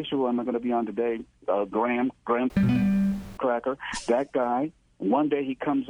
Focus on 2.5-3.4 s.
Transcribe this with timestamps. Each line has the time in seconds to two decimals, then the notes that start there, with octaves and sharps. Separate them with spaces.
2.57 G3
2.63 B2
2.69 B3
2.75 G3